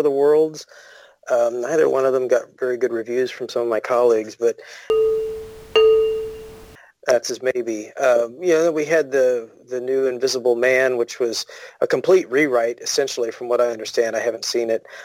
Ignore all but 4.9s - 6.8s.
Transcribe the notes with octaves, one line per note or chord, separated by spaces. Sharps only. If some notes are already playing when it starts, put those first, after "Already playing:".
Already playing: A4
A4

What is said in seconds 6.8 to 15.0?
that's as maybe. Um, you know, we had the the new Invisible Man, which was a complete rewrite, essentially, from what I understand. I haven't seen it,